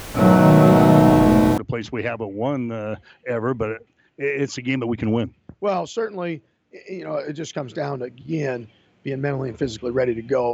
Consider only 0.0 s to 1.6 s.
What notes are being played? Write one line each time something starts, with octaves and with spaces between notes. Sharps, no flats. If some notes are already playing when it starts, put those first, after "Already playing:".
G#2 B2 D#3 F#3 A3
F1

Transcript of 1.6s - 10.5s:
to place we haven't won uh, ever, but it, it's a game that we can win. Well, certainly, you know, it just comes down to, again, being mentally and physically ready to go.